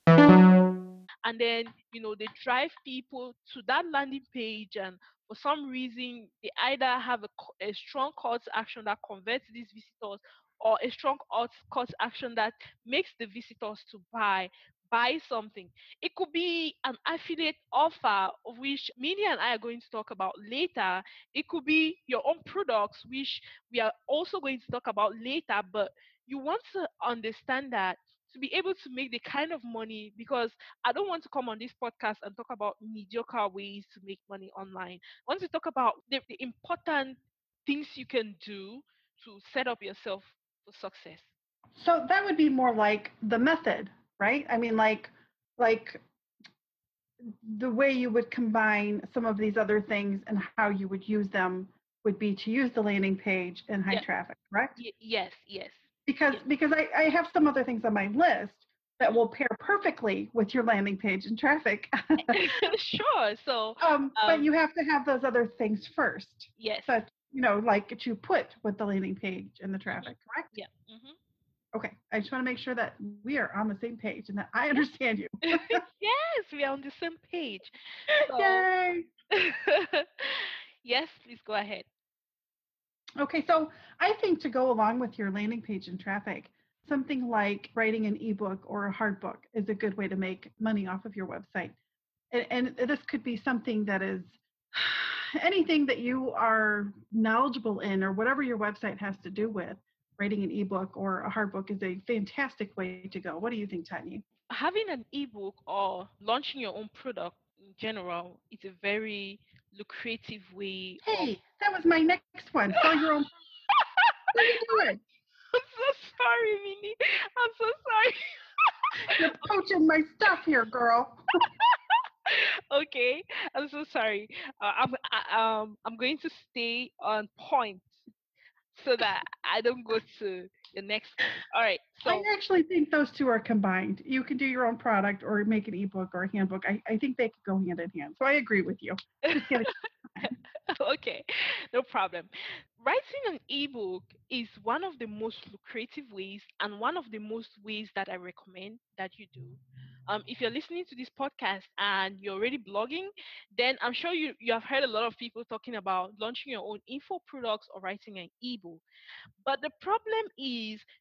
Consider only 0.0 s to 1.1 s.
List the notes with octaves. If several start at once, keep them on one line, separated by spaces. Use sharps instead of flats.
E3
D4
F#3